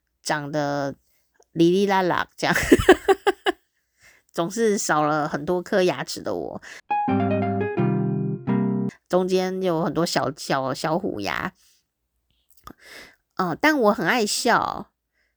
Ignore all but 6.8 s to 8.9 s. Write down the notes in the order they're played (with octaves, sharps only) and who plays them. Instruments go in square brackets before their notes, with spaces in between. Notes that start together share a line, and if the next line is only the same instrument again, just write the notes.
[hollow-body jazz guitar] G#5
G#2 G3 C4 G5
F5
D#5
F5
G#4
C3 D#3 G3 F4
C3 G3 A#3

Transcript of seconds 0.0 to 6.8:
长得哩哩啦啦这样。总是少了很多颗牙齿的我，